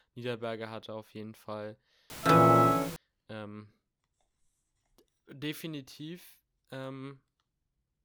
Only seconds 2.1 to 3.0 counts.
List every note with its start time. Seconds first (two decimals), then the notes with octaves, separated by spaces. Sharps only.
2.26 A#2 D3 E3 F3 C#4 E5